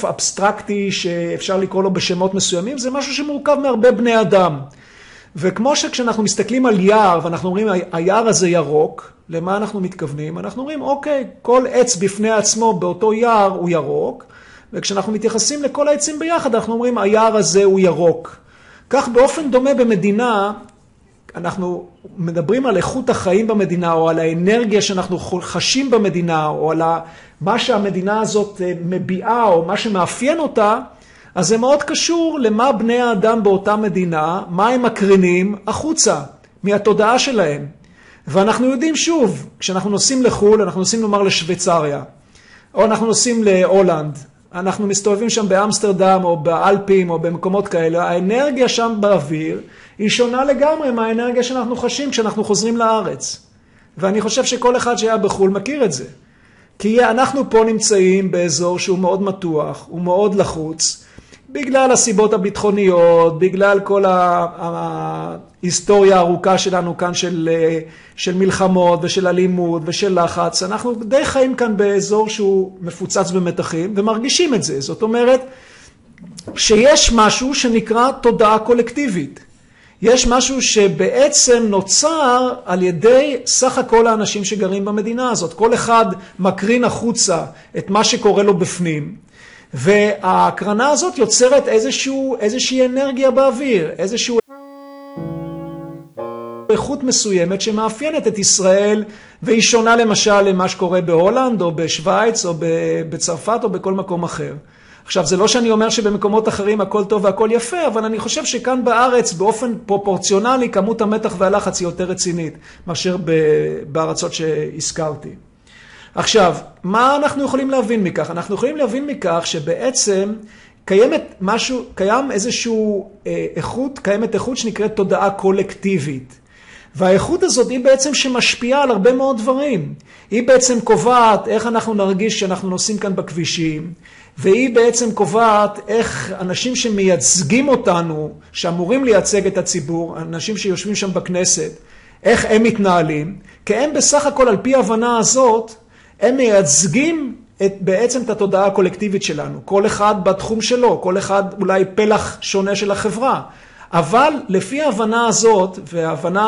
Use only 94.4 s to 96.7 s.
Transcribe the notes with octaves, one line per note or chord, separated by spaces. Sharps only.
C#4
D2 E3
A#2 C#5 D5 G#5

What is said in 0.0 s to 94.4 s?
אבסטרקטי שאפשר לקרוא לו בשמות מסוימים, זה משהו שמורכב מהרבה בני אדם. וכמו שכשאנחנו מסתכלים על יער ואנחנו אומרים היער הזה ירוק, למה אנחנו מתכוונים? אנחנו אומרים אוקיי, כל עץ בפני עצמו באותו יער הוא ירוק, וכשאנחנו מתייחסים לכל העצים ביחד אנחנו אומרים היער הזה הוא ירוק. כך באופן דומה במדינה, אנחנו מדברים על איכות החיים במדינה, או על האנרגיה שאנחנו חשים במדינה, או על מה שהמדינה הזאת אה, מביעה, או מה שמאפיין אותה, אז זה מאוד קשור למה בני האדם באותה מדינה, מה הם מקרינים החוצה, מהתודעה שלהם. ואנחנו יודעים שוב, כשאנחנו נוסעים לחו"ל, אנחנו נוסעים נאמר לשוויצריה, או אנחנו נוסעים להולנד, אנחנו מסתובבים שם באמסטרדם או באלפים או במקומות כאלה, האנרגיה שם באוויר היא שונה לגמרי מהאנרגיה שאנחנו חשים כשאנחנו חוזרים לארץ. ואני חושב שכל אחד שהיה בחו"ל מכיר את זה. כי אנחנו פה נמצאים באזור שהוא מאוד מתוח, הוא מאוד לחוץ, בגלל הסיבות הביטחוניות, בגלל כל ההיסטוריה הארוכה שלנו כאן של, של מלחמות ושל אלימות ושל לחץ, אנחנו די חיים כאן באזור שהוא מפוצץ במתחים ומרגישים את זה. זאת אומרת שיש משהו שנקרא תודעה קולקטיבית. יש משהו שבעצם נוצר על ידי סך הכל האנשים שגרים במדינה הזאת. כל אחד מקרין החוצה את מה שקורה לו בפנים. וההקרנה הזאת יוצרת איזשהו, איזושהי אנרגיה באוויר, איזושהי